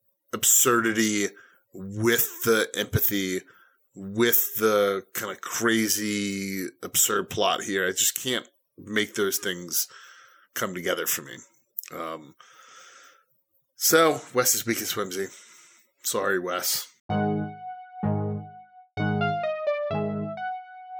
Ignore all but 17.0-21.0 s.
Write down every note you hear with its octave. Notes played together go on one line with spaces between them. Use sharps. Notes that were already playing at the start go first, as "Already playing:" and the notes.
G#2 D#3 G#3 F#5
G#2 D#3 G#3
G#2 D#3 G#3 F#5
F5
D#5
D5
G#2 D#3 G#3 E5
F#5